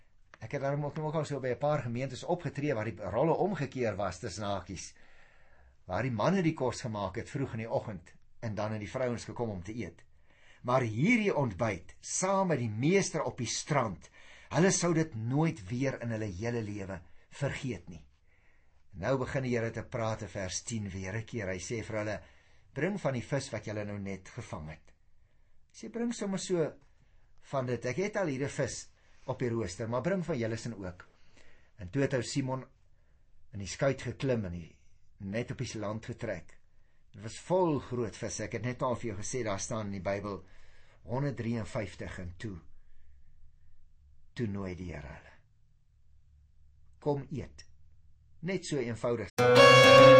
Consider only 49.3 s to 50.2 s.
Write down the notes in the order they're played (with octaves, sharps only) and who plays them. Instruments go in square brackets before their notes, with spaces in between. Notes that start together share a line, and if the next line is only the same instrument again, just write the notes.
[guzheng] B2
[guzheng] C3 [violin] C#5
[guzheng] C3
C#3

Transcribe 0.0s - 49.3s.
Ek het daarom ook nog al so by 'n paar gemeentes opgetree waar die rolle omgekeer was tussen hakies. Waar die manne die kos gemaak het vroeg in die oggend en dan het die vrouens gekom om te eet. Maar hierdie ontbyt saam met die meester op die strand, hulle sou dit nooit weer in hulle hele lewe vergeet nie. Nou begin die Here te praat in vers 10 weer 'n keer. Hy sê vir hulle: "Bring van die vis wat julle nou net gevang het." Hy sê: "Bring sommer so van dit. Ek het al hier 'n vis op die rooster, maar bring van julle sin ook. En toe het ou Simon in die skuit geklim en net op die land getrek. Dit was vol groot visse. Ek het net al vir jou gesê daar staan in die Bybel 153 en toe toe nooi die Here hulle. Kom eet. Net so eenvoudig